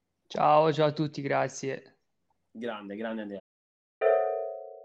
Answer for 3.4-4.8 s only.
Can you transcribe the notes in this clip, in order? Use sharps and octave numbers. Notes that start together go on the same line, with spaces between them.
A4 A#4 C5 C#5 E5 F#5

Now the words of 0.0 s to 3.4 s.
Ciao, ciao a tutti, grazie. Grande, grande Andrea.